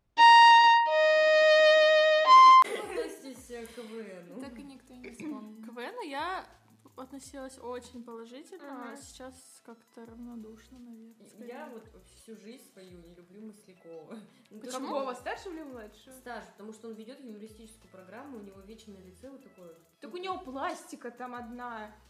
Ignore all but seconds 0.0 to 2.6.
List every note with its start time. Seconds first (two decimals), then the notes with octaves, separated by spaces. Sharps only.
0.19 A#5
0.89 D#5
2.27 C6